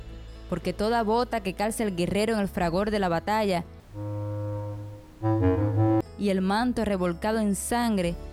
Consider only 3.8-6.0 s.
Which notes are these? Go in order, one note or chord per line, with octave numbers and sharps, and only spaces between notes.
G#2
A2
F#2
G#2
A2